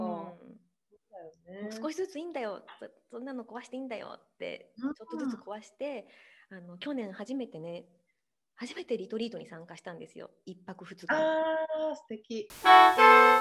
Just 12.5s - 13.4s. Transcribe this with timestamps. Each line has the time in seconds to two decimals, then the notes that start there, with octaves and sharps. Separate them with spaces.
12.65 E4 F#4 A4
12.98 B3 A4 C5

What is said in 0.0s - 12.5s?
か。うんね。少しずついいんだよそそんなの壊していいんだよってうんちょっとずつ壊して、あの去年初めてね初めてリトリートに参加したんですよ一泊二日ああ、素敵。